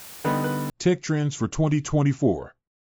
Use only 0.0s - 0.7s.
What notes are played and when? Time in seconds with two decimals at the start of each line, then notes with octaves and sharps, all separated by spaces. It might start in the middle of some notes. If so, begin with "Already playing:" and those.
0.24 D3 G3 B3 D#4 B4
0.44 B4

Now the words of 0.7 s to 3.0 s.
Tech trends for 2024.